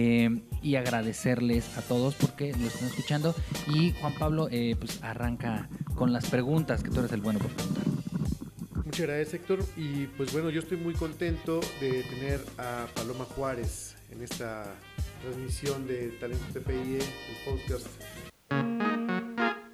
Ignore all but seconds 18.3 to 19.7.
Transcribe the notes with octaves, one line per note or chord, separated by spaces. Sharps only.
C#3 A#3
G#3 D#4
F#3
A#3 F4 G#4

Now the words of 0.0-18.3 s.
y agradecerles a todos porque lo están escuchando y Juan Pablo pues arranca con las preguntas que tú eres el bueno por preguntar. Muchas gracias Héctor y pues bueno yo estoy muy contento de tener a Paloma Juárez en esta transmisión de Talento TPIE, el podcast